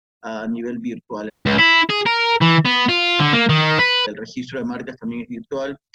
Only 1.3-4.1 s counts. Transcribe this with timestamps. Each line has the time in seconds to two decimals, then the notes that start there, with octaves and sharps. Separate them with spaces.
1.46 C#2
1.59 E4
1.90 G#4
2.06 A#4
2.42 E3
2.66 B3
2.89 F4
3.19 D3
3.33 A#3
3.50 D#3
3.79 B4